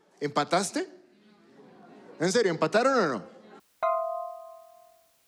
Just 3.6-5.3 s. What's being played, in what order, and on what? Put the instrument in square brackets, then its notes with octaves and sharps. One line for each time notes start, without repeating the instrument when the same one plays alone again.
[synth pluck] E5 F5 C6 D#6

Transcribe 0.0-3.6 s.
¿empataste? ¿En serio, empataron o no?